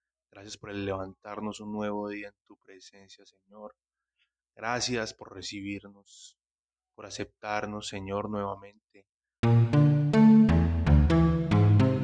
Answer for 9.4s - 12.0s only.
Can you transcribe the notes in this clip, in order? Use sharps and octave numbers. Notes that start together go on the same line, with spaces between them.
A#2
D3
A3
E2
D2
E3
G#2
C3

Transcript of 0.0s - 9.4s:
gracias por el levantarnos un nuevo día en tu presencia, Señor, gracias por recibirnos, por aceptarnos, Señor, nuevamente,